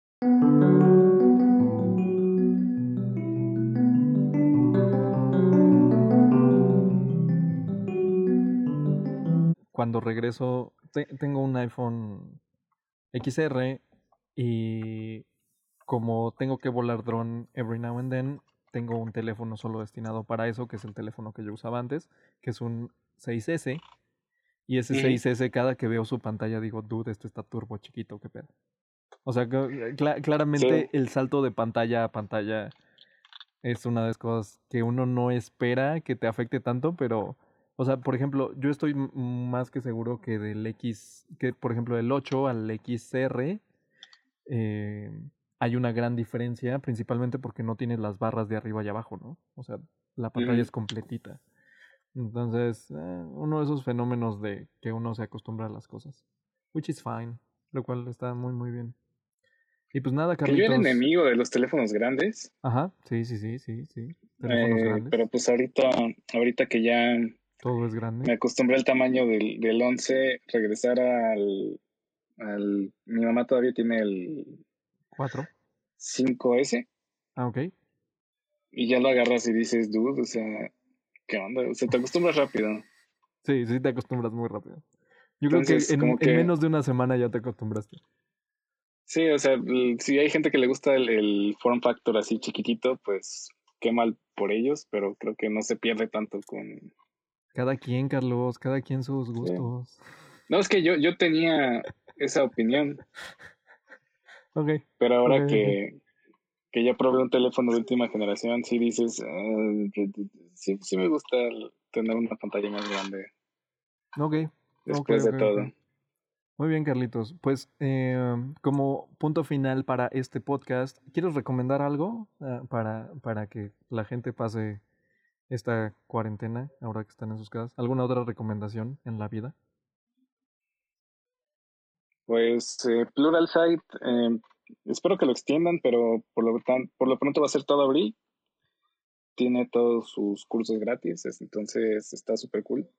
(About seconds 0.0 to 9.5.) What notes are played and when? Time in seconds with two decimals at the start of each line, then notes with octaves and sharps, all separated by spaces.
0.22 B3
0.42 D3
0.61 F#3
0.81 F#4
1.01 G3
1.20 B3
1.39 B3
1.60 A2
1.79 F#3
1.98 F#4
2.18 F#3
2.38 B3
2.58 B3
2.77 B2
2.97 G3
3.17 E4
3.36 B2
3.56 A3
3.76 B3
3.95 D3
4.15 G3
4.34 D4
4.55 B2
4.74 G3
4.93 C4
5.13 C3
5.33 F#3
5.53 D4
5.72 B2
5.91 A3
6.11 B3
6.31 C3
6.51 F#3
6.70 G3
6.90 C3
7.10 E3
7.29 C4
7.49 A2
7.68 G3
7.88 F#4
8.08 F#3
8.27 B3
8.47 B3
8.67 D3
8.86 G3
9.05 C4
9.26 E3